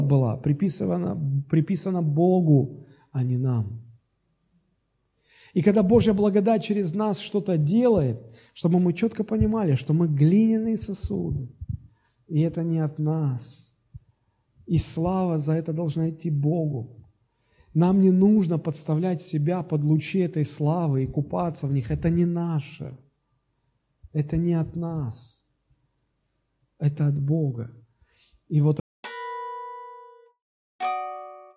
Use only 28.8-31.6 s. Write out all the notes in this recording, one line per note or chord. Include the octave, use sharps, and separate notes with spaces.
A#4 B4 B5
F#4 D5 D#6